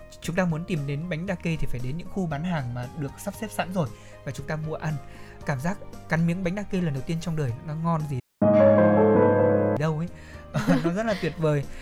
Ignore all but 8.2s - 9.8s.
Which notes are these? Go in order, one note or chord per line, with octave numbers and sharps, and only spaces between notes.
G#2 D#5
C#5
F3 C5
A4
G#2 B4
C5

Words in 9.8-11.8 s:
đâu ấy. Nó rất là tuyệt vời.